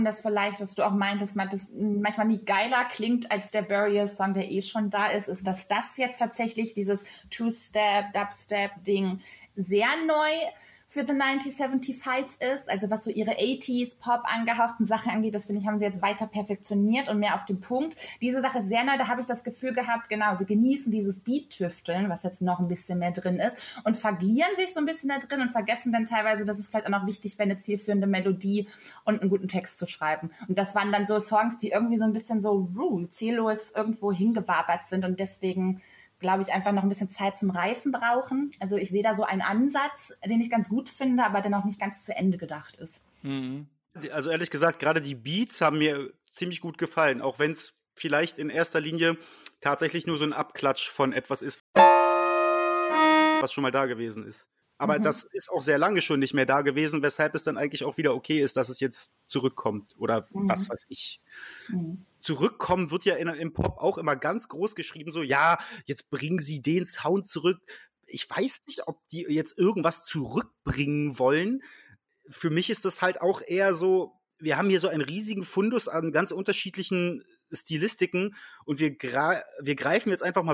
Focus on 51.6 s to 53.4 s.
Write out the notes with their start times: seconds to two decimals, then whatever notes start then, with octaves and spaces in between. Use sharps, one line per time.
51.76 F4 C#5 D#5 A5
52.92 D#4